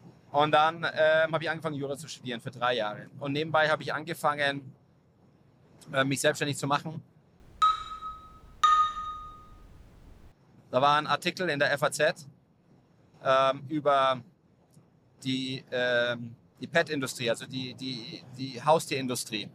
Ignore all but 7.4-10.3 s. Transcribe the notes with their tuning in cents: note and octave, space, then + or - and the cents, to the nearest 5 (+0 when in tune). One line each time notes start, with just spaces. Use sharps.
D#6 +35
D#6 -5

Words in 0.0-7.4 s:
Und dann ähm, habe ich angefangen, Jura zu studieren für drei Jahre. Und nebenbei habe ich angefangen, äh, mich selbstständig zu machen.